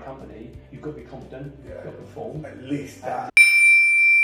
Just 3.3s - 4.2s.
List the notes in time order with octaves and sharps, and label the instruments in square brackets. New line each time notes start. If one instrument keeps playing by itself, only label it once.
[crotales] D7